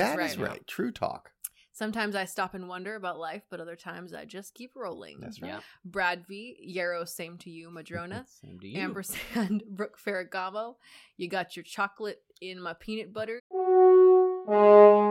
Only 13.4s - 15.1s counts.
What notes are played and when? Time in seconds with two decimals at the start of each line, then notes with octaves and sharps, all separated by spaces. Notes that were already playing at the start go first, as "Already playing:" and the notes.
13.53 F#4
14.48 G#3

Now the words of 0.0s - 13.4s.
That That's is right. right. True talk. Sometimes I stop and wonder about life, but other times I just keep rolling. That's right. Yeah. Brad V, Yarrow, same to you, Madrona. Same to you. Ampersand, Brooke Ferragamo. You got your chocolate in my peanut butter.